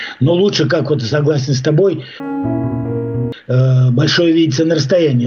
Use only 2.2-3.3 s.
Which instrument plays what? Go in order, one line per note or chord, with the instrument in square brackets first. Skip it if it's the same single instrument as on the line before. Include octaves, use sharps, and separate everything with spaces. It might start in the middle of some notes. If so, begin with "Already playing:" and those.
Already playing: [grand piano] D#3 C#4
[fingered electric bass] A#2 [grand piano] E4
[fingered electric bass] B2
A#2
[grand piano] A#3
[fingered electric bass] B2